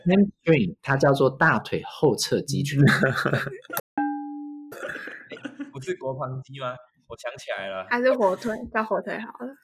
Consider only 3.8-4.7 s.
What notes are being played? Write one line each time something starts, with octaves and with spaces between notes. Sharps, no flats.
D4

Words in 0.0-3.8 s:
hamstring 它叫做大腿后侧肌群，